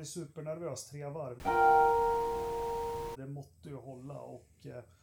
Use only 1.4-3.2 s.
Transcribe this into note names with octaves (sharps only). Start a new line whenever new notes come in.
F4 A#4 F#5 G5